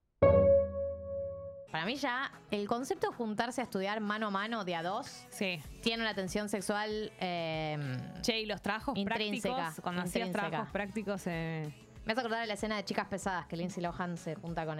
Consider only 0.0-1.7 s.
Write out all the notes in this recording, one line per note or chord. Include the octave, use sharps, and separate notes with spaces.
E2 G2 C#5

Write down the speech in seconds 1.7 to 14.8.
Para mí ya el concepto de juntarse a estudiar mano a mano de a dos Sí. tiene una tensión sexual. eh, Che, y los trabajos Intrínseca, prácticos, cuando hacías trabajos prácticos, eh, me hace acordar de la escena de Chicas Pesadas que Lindsay Lohan se junta con